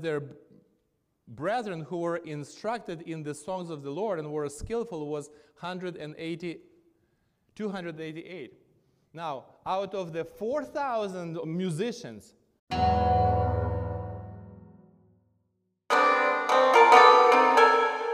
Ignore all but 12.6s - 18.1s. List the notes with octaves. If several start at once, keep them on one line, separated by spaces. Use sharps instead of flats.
E2 G#2 F#3
G#3 B3 C4 D4
B2 C4
F4 A#4 A5
B3 F4 G4 A4
C4 D#4
A4 A#4 G#5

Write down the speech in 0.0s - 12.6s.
their brethren who were instructed in the songs of the Lord and were skillful was 180, 288. Now, out of the 4,000 musicians,